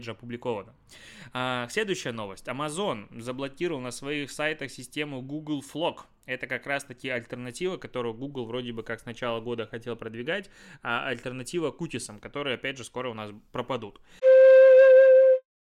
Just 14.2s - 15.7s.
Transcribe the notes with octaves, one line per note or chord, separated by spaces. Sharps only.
C5